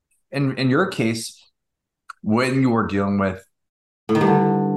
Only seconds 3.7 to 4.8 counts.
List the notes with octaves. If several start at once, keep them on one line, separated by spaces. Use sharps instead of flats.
A2
D#3
G2
D3